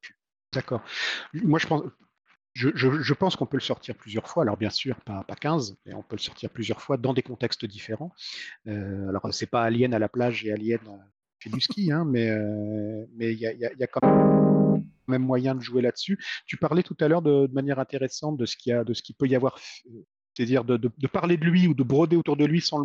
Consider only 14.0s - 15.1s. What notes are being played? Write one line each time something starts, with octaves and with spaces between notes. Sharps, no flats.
D#3 G3 G#3 C4